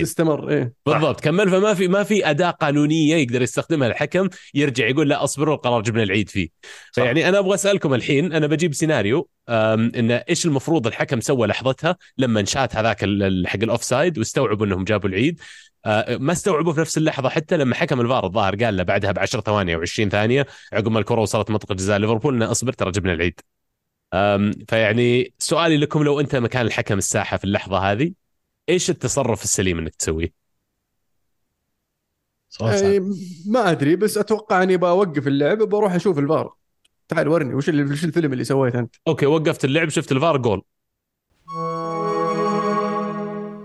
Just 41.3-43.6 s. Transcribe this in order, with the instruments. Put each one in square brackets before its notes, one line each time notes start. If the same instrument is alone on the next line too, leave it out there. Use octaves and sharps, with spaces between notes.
[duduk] E3 [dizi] C#6
[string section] G#3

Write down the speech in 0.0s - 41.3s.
استمر إيه. بالضبط. كمل فما في ما في أداة قانونية يقدر يستخدمها الحكم يرجع يقول لا اصبروا القرار جبنا العيد فيه. فيعني أنا أبغى أسألكم الحين أنا بجيب سيناريو أم، إن إيش المفروض الحكم سوى لحظتها لما شات هذاك حق ال offside واستوعبوا إنهم جابوا العيد؟ أه، ما استوعبوا في نفس اللحظة حتى لما حكم الفار الظاهر قال له بعدها ب 10 ثواني أو 20 ثانية عقب ما الكره وصلت منطقة جزاء ليفربول إنه اصبر ترى جبنا العيد. فيعني سؤالي لكم لو أنت مكان الحكم الساحة في اللحظة هذه إيش التصرف السليم إنك تسويه؟ سؤال صعب. يعني ما أدري بس أتوقع إني بوقف اللعب بروح أشوف الفار. تعال ورني وش اللي وش الفيلم اللي سويته أنت؟ أوكي وقفت اللعب شفت ال VAR goal.